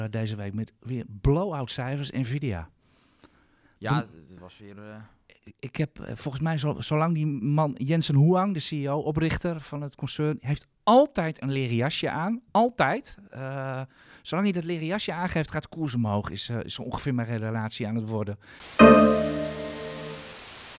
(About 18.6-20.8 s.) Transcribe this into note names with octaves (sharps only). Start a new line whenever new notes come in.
D#2 A3 D4 C5 D#5